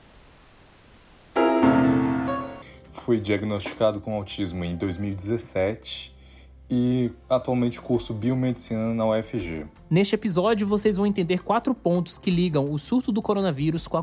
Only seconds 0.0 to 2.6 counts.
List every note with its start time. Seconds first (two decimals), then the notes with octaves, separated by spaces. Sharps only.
1.36 C4 E4 F4 G#4 A#4
1.62 A#1 E2 C3 A3
2.28 C#5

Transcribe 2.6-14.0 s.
fui diagnosticado com autismo em 2017 e atualmente curso biomedicina na UFG. Neste episódio, vocês vão entender quatro pontos que ligam o surto do coronavírus com a